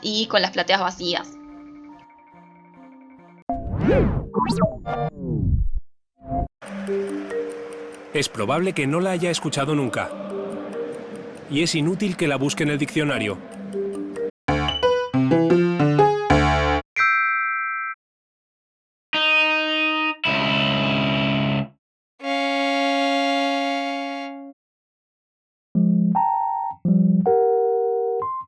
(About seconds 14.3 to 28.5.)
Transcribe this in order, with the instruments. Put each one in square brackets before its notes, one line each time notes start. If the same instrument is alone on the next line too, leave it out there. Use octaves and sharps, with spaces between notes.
[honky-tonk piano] D2
F#7
B4
C3
E3
F3
D3
G#4
D2
[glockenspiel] E6 G6 B6 C7 D7
[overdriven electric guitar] D#4
C#2 E4
[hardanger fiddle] C#4 F5
[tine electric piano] F3 G#3
G5 A5 A#5
F3 G3
G4 A#4 F#5
C6